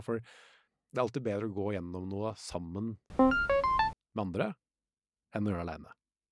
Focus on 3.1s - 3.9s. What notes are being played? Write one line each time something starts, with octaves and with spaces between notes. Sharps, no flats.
C4
F6
C#5
C6
A5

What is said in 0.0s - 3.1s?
For det er alltid bedre å gå gjennom noe sammen